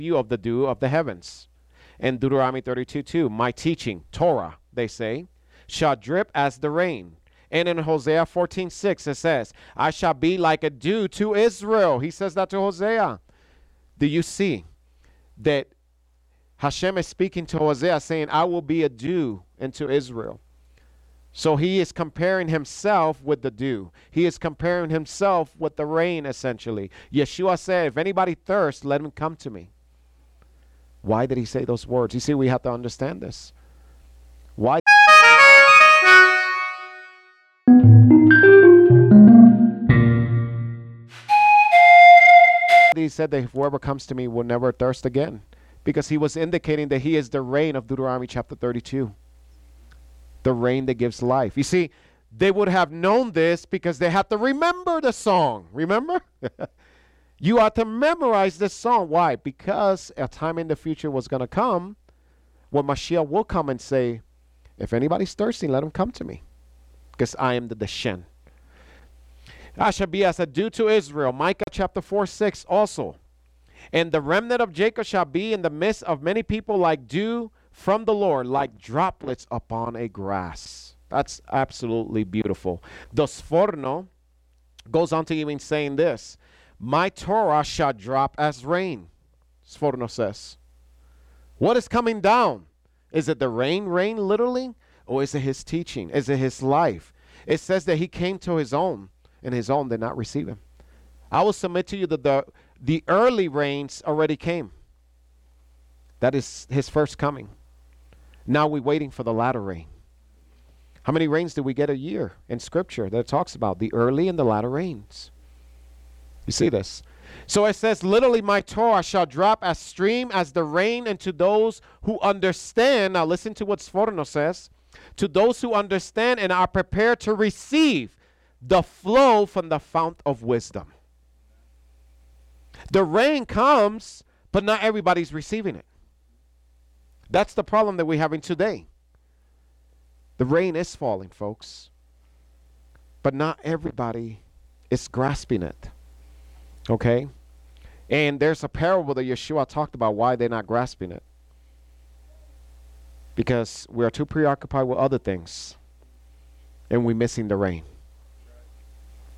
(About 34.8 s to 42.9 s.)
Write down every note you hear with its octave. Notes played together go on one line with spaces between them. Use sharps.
G#5
D#5
A#4
C#5
D#6
D#5
F#4
B3
A2
D#4
G6
G4
F4
B2
G#3
A#3
A#2
G#5
F5
F5